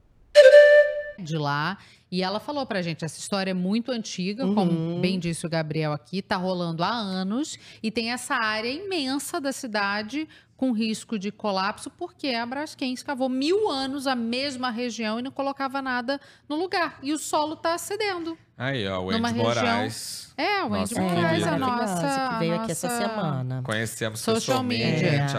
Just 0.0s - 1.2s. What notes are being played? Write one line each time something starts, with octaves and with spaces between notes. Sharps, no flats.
D5
C5
D5